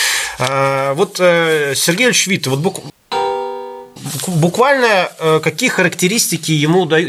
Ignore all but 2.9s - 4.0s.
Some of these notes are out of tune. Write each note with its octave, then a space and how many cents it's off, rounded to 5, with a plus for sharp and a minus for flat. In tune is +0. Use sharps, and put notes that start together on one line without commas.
B3 +0 G4 +15 A#4 +0